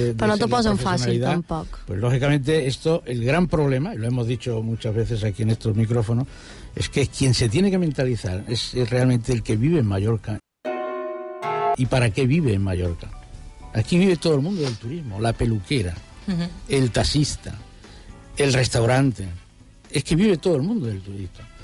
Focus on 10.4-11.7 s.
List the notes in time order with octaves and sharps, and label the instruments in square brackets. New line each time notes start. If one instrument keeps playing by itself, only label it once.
[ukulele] F4 F#4 D#5
[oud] D#3 G#4 F5 [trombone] A3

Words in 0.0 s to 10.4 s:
de Pero no la posen fácil tampoco. Pues lógicamente esto, el gran problema, y lo hemos dicho muchas veces aquí en estos micrófonos, es que quien se tiene que mentalizar es, es realmente el que vive en Mallorca.